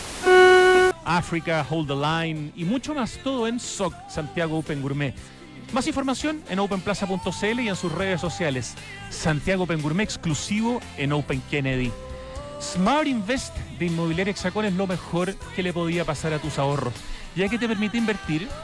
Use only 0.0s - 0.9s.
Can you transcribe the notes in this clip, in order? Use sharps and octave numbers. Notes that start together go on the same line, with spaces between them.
F#4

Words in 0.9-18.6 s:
Africa, Hold the Line y mucho más, todo en SOC, Santiago Open Gourmet. Más información en openplaza.cl y en sus redes sociales. Santiago Open Gourmet exclusivo en Open Kennedy. Smart Invest de Inmobiliaria Hexacón es lo mejor que le podía pasar a tus ahorros, ya que te permite invertir